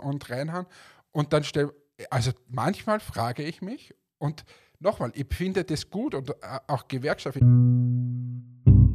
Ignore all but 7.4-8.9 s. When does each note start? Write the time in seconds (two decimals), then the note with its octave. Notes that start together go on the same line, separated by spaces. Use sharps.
7.41 B2
8.67 B1 G2 C3